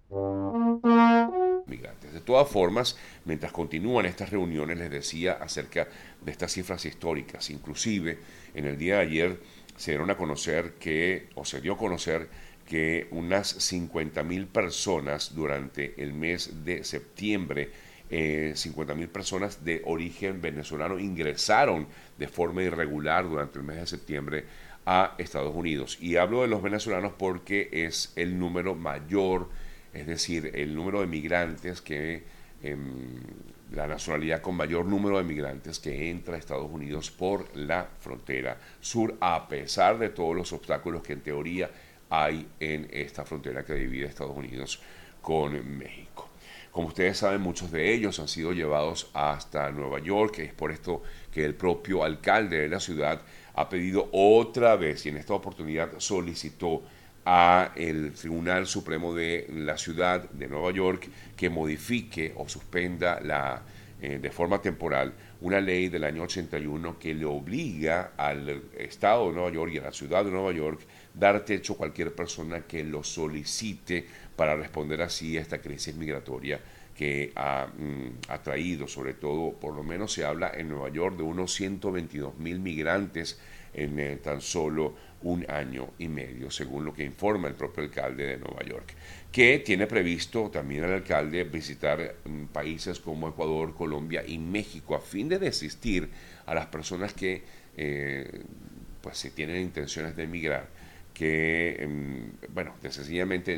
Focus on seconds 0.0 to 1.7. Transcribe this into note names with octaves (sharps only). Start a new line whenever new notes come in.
G2
A#3
A#3
F#4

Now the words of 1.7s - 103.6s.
migrantes. De todas formas, mientras continúan estas reuniones, les decía acerca de estas cifras históricas. Inclusive, en el día de ayer se dieron a conocer que, o se dio a conocer que unas 50 mil personas durante el mes de septiembre eh, 50.000 personas de origen venezolano ingresaron de forma irregular durante el mes de septiembre a Estados Unidos. Y hablo de los venezolanos porque es el número mayor, es decir, el número de migrantes que, em, la nacionalidad con mayor número de migrantes que entra a Estados Unidos por la frontera sur, a pesar de todos los obstáculos que en teoría hay en esta frontera que divide Estados Unidos con México. Como ustedes saben, muchos de ellos han sido llevados hasta Nueva York, es por esto que el propio alcalde de la ciudad ha pedido otra vez y en esta oportunidad solicitó a el Tribunal Supremo de la ciudad de Nueva York que modifique o suspenda la, eh, de forma temporal una ley del año 81 que le obliga al Estado de Nueva York y a la ciudad de Nueva York dar techo a cualquier persona que lo solicite para responder así a esta crisis migratoria que ha, mm, traído, sobre todo, por lo menos se habla en Nueva York de unos 122 mil migrantes en eh, tan solo un año y medio, según lo que informa el propio alcalde de Nueva York, que tiene previsto también el alcalde visitar mm, países como Ecuador, Colombia y México a fin de desistir a las personas que eh, pues, si tienen intenciones de emigrar que, em, bueno, sencillamente